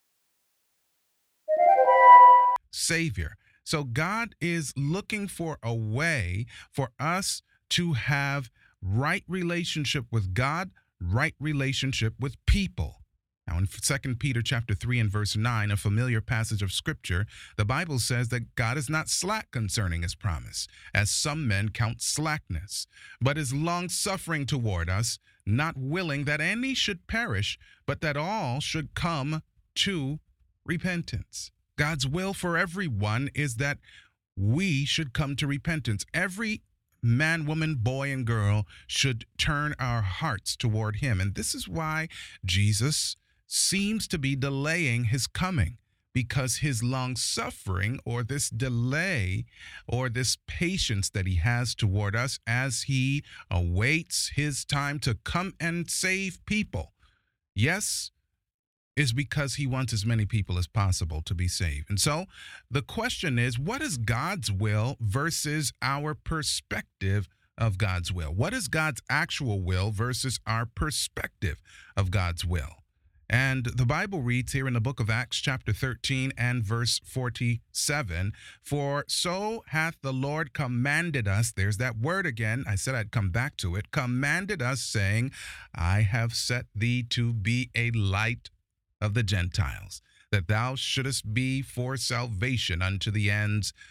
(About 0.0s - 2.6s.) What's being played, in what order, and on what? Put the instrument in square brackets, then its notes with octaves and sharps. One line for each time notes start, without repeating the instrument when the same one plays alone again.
[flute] D#5
F5
G5
C5
B5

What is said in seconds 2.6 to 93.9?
Savior. So God is looking for a way for us to have right relationship with God, right relationship with people. Now in 2 Peter chapter 3 and verse 9, a familiar passage of scripture, the Bible says that God is not slack concerning his promise, as some men count slackness, but is long-suffering toward us, not willing that any should perish, but that all should come to repentance. God's will for everyone is that we should come to repentance. Every man, woman, boy, and girl should turn our hearts toward Him. And this is why Jesus seems to be delaying His coming. Because his long suffering, or this delay, or this patience that he has toward us as he awaits his time to come and save people. Yes, is because he wants as many people as possible to be saved. And so the question is what is God's will versus our perspective of God's will? What is God's actual will versus our perspective of God's will? And the Bible reads here in the book of Acts, chapter 13 and verse 47 For so hath the Lord commanded us, there's that word again. I said I'd come back to it. Commanded us, saying, I have set thee to be a light of the Gentiles, that thou shouldest be for salvation unto the ends